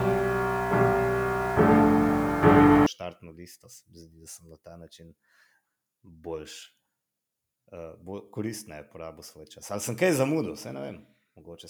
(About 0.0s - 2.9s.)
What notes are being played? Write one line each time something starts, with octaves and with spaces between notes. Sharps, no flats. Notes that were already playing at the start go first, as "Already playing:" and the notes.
Already playing: B1 B2 G3
B1 B2 G3
A1 G2 D3 F3 A3
A1 G2 D3 F3 A3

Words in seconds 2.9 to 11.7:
štartno listo, se zdi, da sem na ta način boljš. Uh, bolj koristneje porabil svoj čas. Ali sem kaj zamudil, vse ne vem. Mogoče